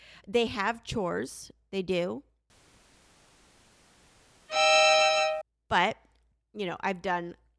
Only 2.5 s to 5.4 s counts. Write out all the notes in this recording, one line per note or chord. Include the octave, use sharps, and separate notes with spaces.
D#5 G5 E6